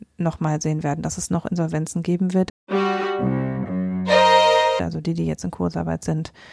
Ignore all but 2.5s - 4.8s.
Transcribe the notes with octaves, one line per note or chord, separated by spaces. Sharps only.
G3 F#4
C2
F#2
A#4 C5 D#5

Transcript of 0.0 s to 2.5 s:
nochmal sehen werden, dass es noch Insolvenzen geben wird.